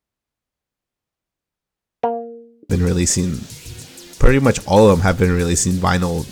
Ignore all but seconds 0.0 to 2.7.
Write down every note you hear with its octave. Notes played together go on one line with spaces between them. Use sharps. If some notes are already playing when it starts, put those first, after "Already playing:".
A#3